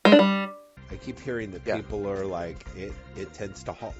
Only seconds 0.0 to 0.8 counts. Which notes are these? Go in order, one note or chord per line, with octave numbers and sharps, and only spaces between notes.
G#3
D4
G3